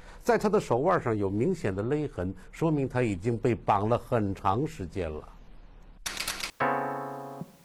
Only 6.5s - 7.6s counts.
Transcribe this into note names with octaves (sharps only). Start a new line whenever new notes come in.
C#3 B3 C4 E4 A4 C#5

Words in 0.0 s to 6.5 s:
在他的手腕上有明显的勒痕，说明他已经被绑了很长时间了。